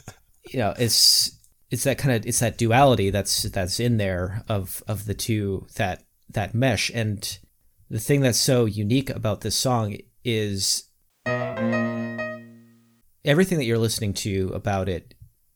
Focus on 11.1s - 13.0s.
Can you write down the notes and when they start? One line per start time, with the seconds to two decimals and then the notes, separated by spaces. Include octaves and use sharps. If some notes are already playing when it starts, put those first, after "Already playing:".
11.26 B2 D#5
11.41 E5
11.56 A#2 C5
11.72 D#5
12.18 D#5